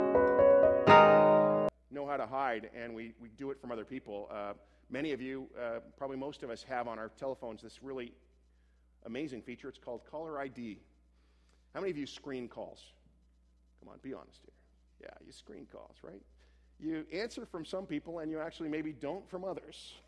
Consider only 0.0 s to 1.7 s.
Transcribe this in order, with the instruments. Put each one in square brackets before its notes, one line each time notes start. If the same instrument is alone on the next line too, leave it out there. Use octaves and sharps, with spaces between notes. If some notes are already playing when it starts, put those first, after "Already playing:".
Already playing: [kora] G#3 C#4 [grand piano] F#4
[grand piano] B4
C#5
D#5
[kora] D#3 G#3 D#4 A#4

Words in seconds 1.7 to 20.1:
know how to hide, and we, we do it from other people. Uh, Many of you, uh, probably most of us, have on our telephones this really amazing feature. It's called Caller ID. How many of you screen calls? Come on, be honest here. Yeah, you screen calls, right? You answer from some people and you actually maybe don't from others.